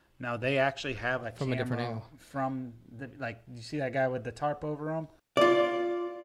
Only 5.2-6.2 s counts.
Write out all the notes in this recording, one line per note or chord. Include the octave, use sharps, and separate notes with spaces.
F4 D5